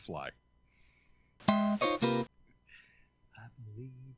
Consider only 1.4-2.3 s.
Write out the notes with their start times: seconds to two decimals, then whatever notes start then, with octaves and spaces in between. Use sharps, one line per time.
1.48 G#3 D#5 E5 G5 C6
1.81 D#4 F4 A#4 C5 C#5 D#5
2.02 C3 A#3 F4 G4 A#4 B4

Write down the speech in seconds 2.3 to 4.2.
I believe